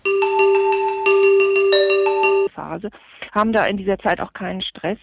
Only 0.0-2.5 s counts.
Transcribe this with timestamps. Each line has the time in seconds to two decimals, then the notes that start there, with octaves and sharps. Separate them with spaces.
0.05 G4
0.22 A5
0.39 G4
0.55 A5
0.72 A5
0.88 A5
1.06 G4
1.23 G4
1.40 G4
1.56 G4
1.73 D5
1.90 G4
2.06 A5
2.23 G4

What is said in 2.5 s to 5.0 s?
Phase, haben da in dieser Zeit auch keinen Stress